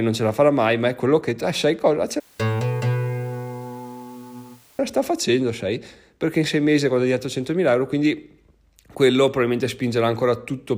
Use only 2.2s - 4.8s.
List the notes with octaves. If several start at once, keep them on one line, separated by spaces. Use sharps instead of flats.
A2
B2
B2